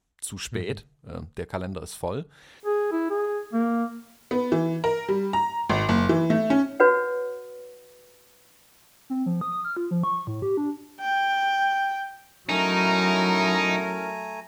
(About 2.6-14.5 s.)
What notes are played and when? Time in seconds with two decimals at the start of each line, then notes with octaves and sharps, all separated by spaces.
2.66 G#4
2.92 E4
3.10 G#4
3.54 A#3
4.31 B3
4.52 E3
4.84 A#4
5.08 G3
5.33 A#5
5.70 G#1
5.89 F#1
6.09 E3
6.30 A3
6.50 C#4
6.80 F#4 B4 C#5 F#5
9.10 C4
9.26 F3
9.41 D#6
9.53 D#6
9.65 F6
9.77 F4
9.91 F3
10.04 C#6
10.27 A2
10.42 G4
10.57 D4
11.00 G5
12.49 F#3 A3 C#4 D#4 E4 A#4 G#5 A#5